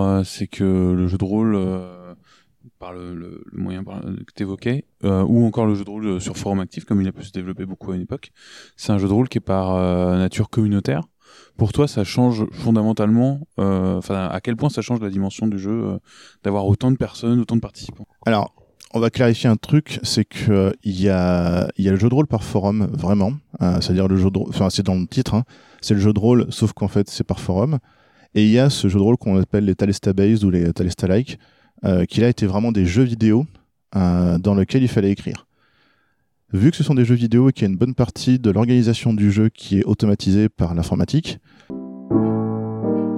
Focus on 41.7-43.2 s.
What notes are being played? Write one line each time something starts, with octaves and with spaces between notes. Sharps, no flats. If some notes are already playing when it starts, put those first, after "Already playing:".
Already playing: G3 C4 E4
A2 E3 A3 C#4 E4
G3 A#3 D#4